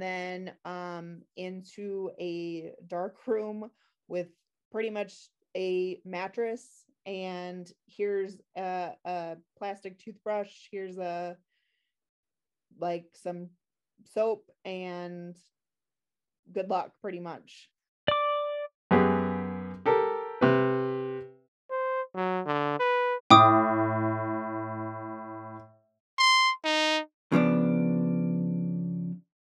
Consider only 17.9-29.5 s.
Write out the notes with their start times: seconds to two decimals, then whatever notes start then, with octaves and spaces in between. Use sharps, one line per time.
18.08 D5 D6
18.91 F#2 B3 G4 G#4
19.86 G4 A4 A#4
20.41 C3 B4
21.70 C5
22.15 F#3
22.46 D3
22.80 B4
23.30 A2 G5 D6 D#6
26.19 C6
26.64 D#4
27.32 C#3 F3 B3 D4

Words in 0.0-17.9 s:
then um, into a dark room with pretty much a mattress and here's a, a plastic toothbrush here's a like some soap and good luck pretty much.